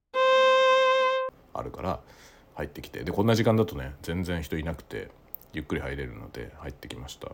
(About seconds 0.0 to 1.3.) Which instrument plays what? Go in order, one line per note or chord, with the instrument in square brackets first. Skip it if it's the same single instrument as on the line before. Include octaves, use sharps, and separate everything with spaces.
[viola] C5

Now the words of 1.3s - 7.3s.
あるから入ってきてでこんな時間だとね全然人いなくてゆっくり入れるので入ってきました。